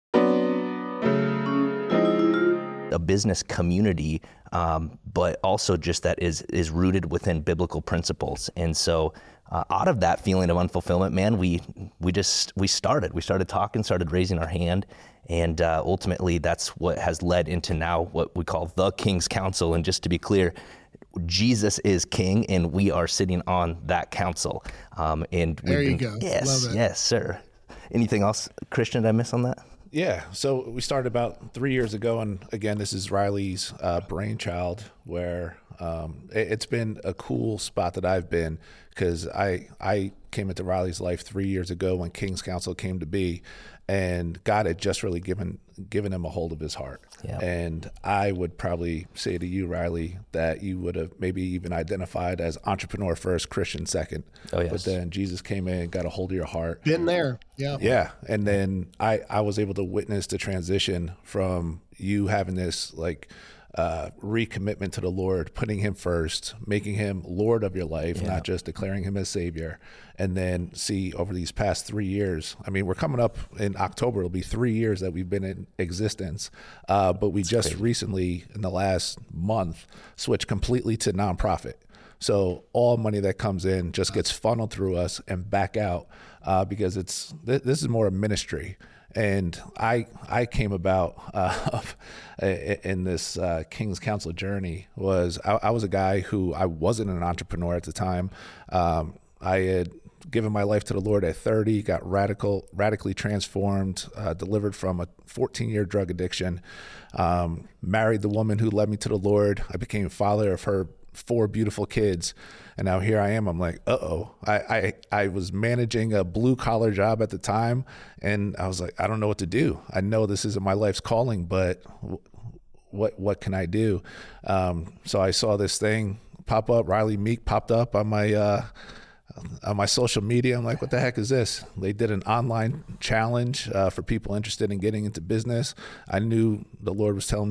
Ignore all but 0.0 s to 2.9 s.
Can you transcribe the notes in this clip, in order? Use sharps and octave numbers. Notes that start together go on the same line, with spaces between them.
F#3 B3 C4 D4
C#3 F#3 A3
C#4
F3 G#3 C4 D#4 E4
E4
E4
F4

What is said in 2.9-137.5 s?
a business community, um, but also just that is is rooted within biblical principles?" And so, uh, out of that feeling of unfulfillment, man, we we just we started. We started talking, started raising our hand, and uh, ultimately that's what has led into now what we call the King's Council. And just to be clear, Jesus is King, and we are sitting on that council. Um, and there you been, go. Yes, yes, sir. Anything else, Christian? Did I miss on that? Yeah, so we started about three years ago, and again, this is Rylee's uh, brainchild. Where um, it, has been a cool spot that I've been because I I came into Rylee's life three years ago when King's Council came to be, and God had just really given given him a hold of his heart. Yeah. And I would probably say to you, Rylee, that you would have maybe even identified as entrepreneur first, Christian second. Oh yes. But then Jesus came in and got a hold of your heart. Been there. Yeah. Yeah. And then I I was able to witness the transition from you having this like uh, recommitment to the Lord, putting Him first, making Him Lord of your life, yeah. not just declaring Him as Savior. And then see over these past three years, I mean, we're coming up in October, it'll be three years that we've been in existence. Uh, but we That's just crazy. recently, in the last month, switched completely to nonprofit. So all money that comes in just gets funneled through us and back out uh, because it's th- this is more a ministry and I I came about uh, in this uh, King's Council journey was I, I, was a guy who I wasn't an entrepreneur at the time. Um, I had given my life to the Lord at 30, got radical radically transformed, uh, delivered from a 14 year drug addiction, um, married the woman who led me to the Lord. I became father of her four beautiful kids. And now here I am. I'm like, uh oh. I, I, I was managing a blue collar job at the time. And I was like, I don't know what to do. I know this isn't my life's calling, but what, what can I do? Um, so I saw this thing pop up. Rylee Meek popped up on my, uh, on my social media. I'm like, what the heck is this? They did an online challenge uh, for people interested in getting into business. I knew the Lord was telling